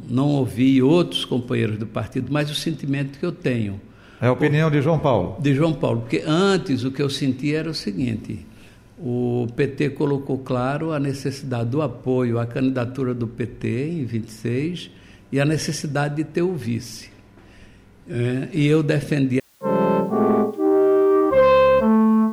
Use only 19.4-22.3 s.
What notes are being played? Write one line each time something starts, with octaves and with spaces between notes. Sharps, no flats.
C#3 F3 G3 G#3 A4 C5
A#2 G#3 A3 C4 F#4 G4
D#4 G4
C#2 C5
A3